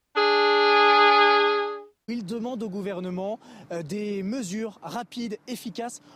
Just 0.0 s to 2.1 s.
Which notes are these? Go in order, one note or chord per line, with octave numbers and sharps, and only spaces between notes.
D4 G#4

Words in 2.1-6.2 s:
Ils demandent au gouvernement euh, des mesures rapides, efficaces